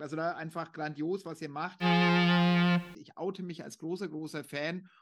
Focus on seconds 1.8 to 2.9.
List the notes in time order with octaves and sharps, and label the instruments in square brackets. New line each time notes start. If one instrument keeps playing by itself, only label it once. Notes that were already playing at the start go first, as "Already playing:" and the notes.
Already playing: [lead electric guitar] F3 [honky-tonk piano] G#4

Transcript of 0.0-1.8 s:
Also da einfach grandios, was ihr macht.